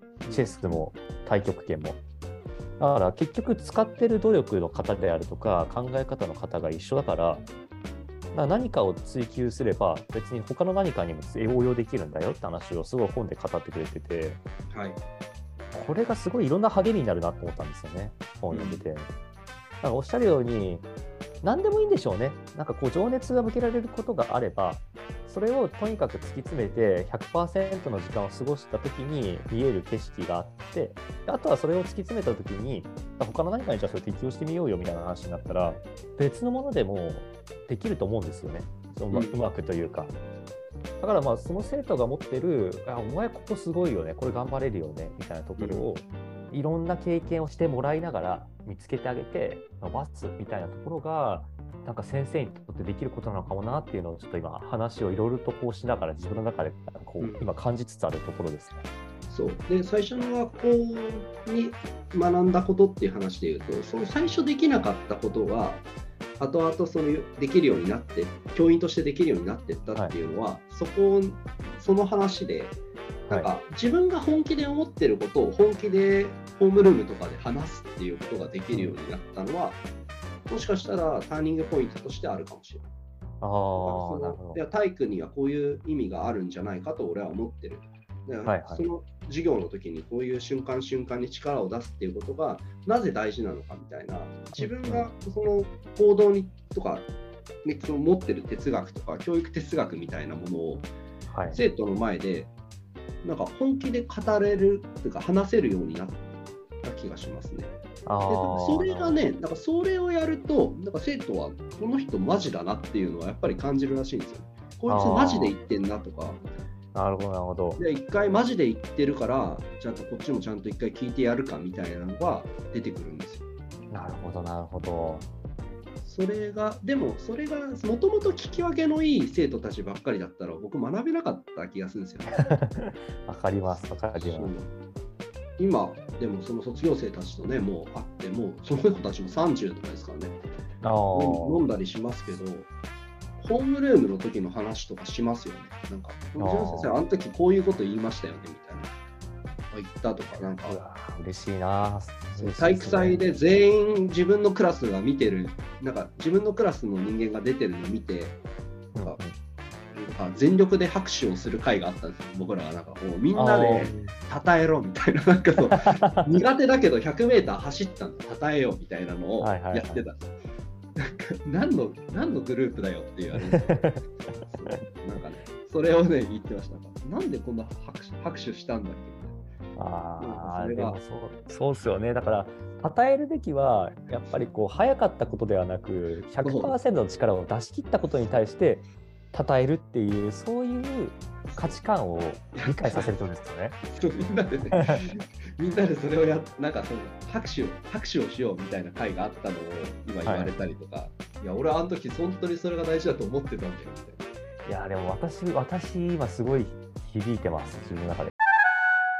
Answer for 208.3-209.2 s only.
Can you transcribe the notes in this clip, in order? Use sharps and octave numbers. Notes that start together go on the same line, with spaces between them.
A5
G5
A5
G#5
F#5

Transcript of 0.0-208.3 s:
チェスも太極拳も。だから結局使ってる努力の方であるとか考え方の方が一緒だから、何かを追求すれば別に他の何かにも応用できるんだよって話をすごい本で語ってくれてて、はい。これがすごいいろんな励みになるなと思ったんですよね、本を読んでて。だからおっしゃるように、何でもいいんでしょうね。なんかこう情熱が向けられることがあれば、それをとにかく突き詰めて100%の時間を過ごした時に見える景色があって、あとはそれを突き詰めた時に、他の何かにじゃあそれ適用してみようよみたいな話になったら、別のものでもできると思うんですよね。そのうまくというか。だからまあその生徒が持ってる、あお前ここすごいよね、これ頑張れるよねみたいなところを、いろんな経験をしてもらいながら見つけてあげて伸ばすみたいなところが、なんか先生にとってできることなのかもなっていうのをちょっと今話をいろいろとこうしながら自分の中でこうん。う今感じつつあるところですね。そう。で最初の学校に学んだことっていう話でいうとその最初できなかったことが後々そのできるようになって教員としてできるようになっていったっていうのは、そこその話でなんか、自分が本気で思ってることを本気でホームルームとかで話すっていうことができるようになったのはもしかしたらターニングポイントとしてあるかもしれない。ああ、その体育にはこういう意味があるんじゃないかと俺は思ってる。だからはいはいその授業の時にこういう瞬間瞬間に力を出すっていうことがなぜ大事なのかみたいな自分がその行動にとか、ね、その持ってる哲学とか教育哲学みたいなものをはい。生徒の前でなんか本気で語れるというか話せるようになった気がしますね。あそれがね、なんかそれをやると、なんか生徒はこの人マジだなっていうのはやっぱり感じるらしいんですよ。こいつマジで言ってんなとか、なるほど、なるほど。で一回マジで言ってるから、ちゃんとこっちもちゃんと一回聞いてやるかみたいなのが出てくるんですよ。なるほど、なるほど。それが、でもそれがもともと聞き分けのいい生徒たちばっかりだったら、僕学べなかった気がするんですよね。わかります、わかります。今、でもその卒業生たちとね、もう会って、もうその子たちも30とかですからね。あ飲んーだりしますけど、ホームルームの時の話とかしますよね。なんか、藤野先生、あの時こういうこと言いましたよねみたいな。あ言ったとか、なんうか、わ嬉しいな。体育祭で全員自分のクラスが見てる、なんか自分のクラスの人間が出てるのを見て、なんかなんか全力で拍手をする会があったんですよ、僕らがなんかこうみんなで称えろみたいな、なんかそう、苦手だけど 100m 走ったんで称えようみたいなのをやってた 何の何のグループだよっていうあれ。なんかね、それをね、言ってました。なんかなんでこんな拍手拍手したんだっけみたいな。ああ、それが。でもそうそうっすよね。だから、称えるべきは、やっぱりこう、早かったことではなく、100%の力を出し切ったことに対して、称えるっていう、そういう価値観を理解させるとですよね。みんなでね、みんなでそれをやっなんかその拍手を拍手をしようみたいな会があったのを今言われたりとか、い、や、俺はあの時本当にそれが大事だと思ってたんだよみたいな。いや、でも私、私、今すごい響いてます、自分の中で。